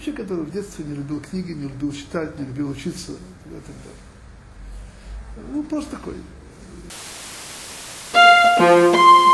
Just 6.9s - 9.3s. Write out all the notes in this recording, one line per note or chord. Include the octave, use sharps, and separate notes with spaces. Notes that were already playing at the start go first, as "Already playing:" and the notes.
F5
F3
C6